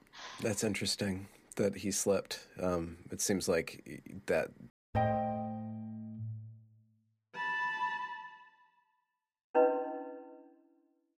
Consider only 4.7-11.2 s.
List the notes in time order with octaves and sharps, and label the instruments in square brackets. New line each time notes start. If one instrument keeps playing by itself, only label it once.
[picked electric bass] A2 [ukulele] C5 D#5 G5
[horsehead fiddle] A5 B5
[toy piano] C#4 D4 E4 B4 D#5 C6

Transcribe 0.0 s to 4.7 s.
that's interesting that he slipped. Um, it seems like that